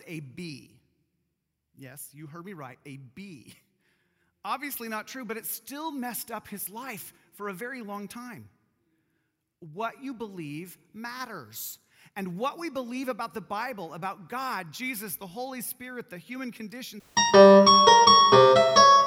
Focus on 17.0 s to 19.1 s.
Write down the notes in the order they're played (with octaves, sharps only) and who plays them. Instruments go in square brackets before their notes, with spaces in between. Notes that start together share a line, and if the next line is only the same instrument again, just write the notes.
[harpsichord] A#5
G3
C#6
A#4
C#6
C3
E5
C#5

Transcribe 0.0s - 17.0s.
a bee. Yes, you heard me right, a bee. Obviously not true, but it still messed up his life for a very long time. What you believe matters. And what we believe about the Bible, about God, Jesus, the Holy Spirit, the human condition,